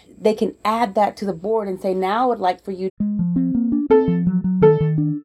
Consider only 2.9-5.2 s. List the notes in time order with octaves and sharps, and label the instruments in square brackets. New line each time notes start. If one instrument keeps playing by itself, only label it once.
[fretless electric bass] G#3
F3
C4
A#3
D4
[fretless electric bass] C4 [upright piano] A4
[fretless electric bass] F3
F#3
F#3
[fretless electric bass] D#3 [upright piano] A4
[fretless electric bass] D#3
D4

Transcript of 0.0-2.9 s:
they can add that to the board and say, now I would like for you